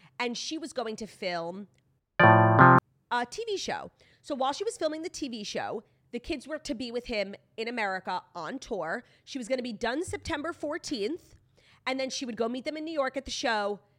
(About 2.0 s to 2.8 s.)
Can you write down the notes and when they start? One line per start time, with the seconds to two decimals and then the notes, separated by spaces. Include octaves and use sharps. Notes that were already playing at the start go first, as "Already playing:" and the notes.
2.20 A2 F3 D5
2.59 C3 F3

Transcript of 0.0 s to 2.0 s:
and she was going to film